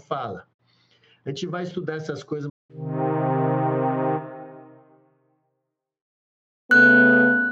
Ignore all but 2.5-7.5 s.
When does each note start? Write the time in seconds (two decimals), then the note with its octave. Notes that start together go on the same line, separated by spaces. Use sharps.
2.72 C3 D#3
6.71 C#3 A3 B3 F#6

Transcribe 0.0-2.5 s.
fala. A gente vai estudar essas coisas